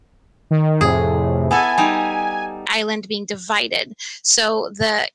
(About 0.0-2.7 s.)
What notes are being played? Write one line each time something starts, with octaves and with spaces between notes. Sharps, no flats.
D#3
F2 A2 C3 G#4
B3 E4 A4 G#5
G3 D#4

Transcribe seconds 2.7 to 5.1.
island being divided. So the